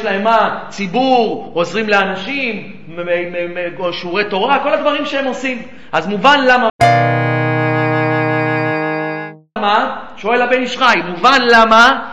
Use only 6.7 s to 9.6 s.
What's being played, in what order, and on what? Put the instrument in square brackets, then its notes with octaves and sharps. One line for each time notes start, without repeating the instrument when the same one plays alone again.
[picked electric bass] B2 [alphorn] D#3 [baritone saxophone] G#3 [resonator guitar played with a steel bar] D5 F5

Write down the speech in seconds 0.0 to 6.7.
להם מה? ציבור, עוזרים לאנשים, שיעורי תורה, כל הדברים שהם עושים. אז מובן למה